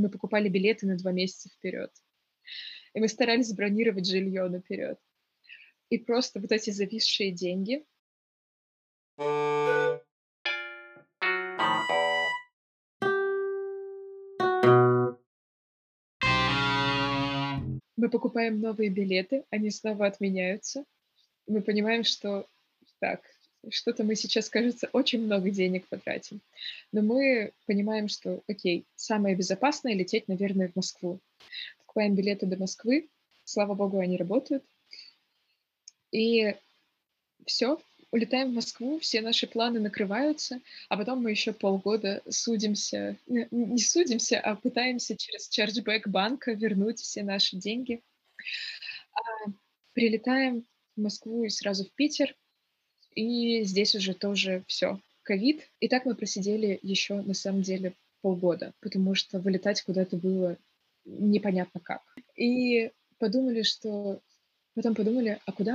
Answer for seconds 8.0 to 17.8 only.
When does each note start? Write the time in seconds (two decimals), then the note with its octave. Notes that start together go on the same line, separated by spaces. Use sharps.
9.20 D3
9.66 B4
10.45 F4 D5 G#5
11.22 F#3 F4 F#4
11.59 A2 D#3 F3 B5
11.89 E2
13.02 G4
14.40 F#4
14.63 B2
16.23 B1 G4 C5
16.48 C#3
17.57 F1